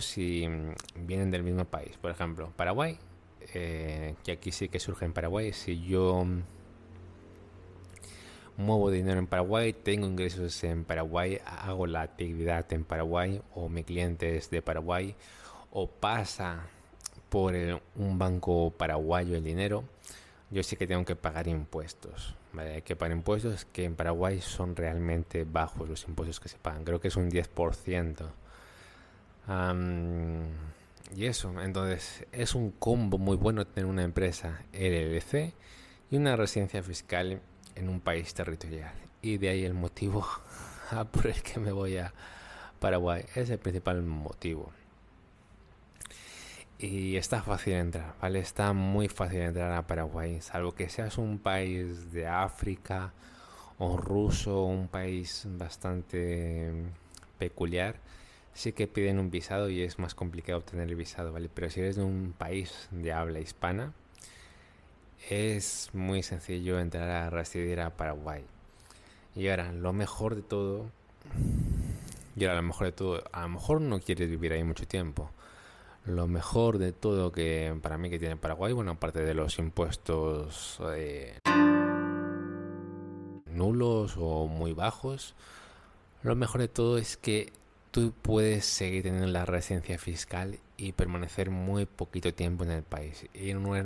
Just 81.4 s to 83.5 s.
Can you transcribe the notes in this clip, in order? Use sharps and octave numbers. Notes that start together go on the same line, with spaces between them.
G2 F3 D4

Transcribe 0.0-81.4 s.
si mm, vienen del mismo país. Por ejemplo, Paraguay, eh, que aquí sí que surge en Paraguay, si yo muevo dinero en Paraguay, tengo ingresos en Paraguay, hago la actividad en Paraguay o mi cliente es de Paraguay o pasa por un banco paraguayo el dinero, yo sí que tengo que pagar impuestos. Hay que pagar impuestos que en Paraguay son realmente bajos los impuestos que se pagan. Creo que es un 10%. Y eso, entonces es un combo muy bueno tener una empresa LLC y una residencia fiscal en un país territorial. Y de ahí el motivo por el que me voy a Paraguay. Es el principal motivo. Y está fácil entrar, ¿vale? Está muy fácil entrar a Paraguay, salvo que seas un país de África o ruso, un país bastante peculiar. Sí que piden un visado y es más complicado obtener el visado, ¿vale? Pero si eres de un país de habla hispana, es muy sencillo entrar a residir a Paraguay. Y ahora, lo mejor de todo, y ahora lo mejor de todo, a lo mejor no quieres vivir ahí mucho tiempo lo mejor de todo que para mí que tiene Paraguay, bueno, aparte de los impuestos eh,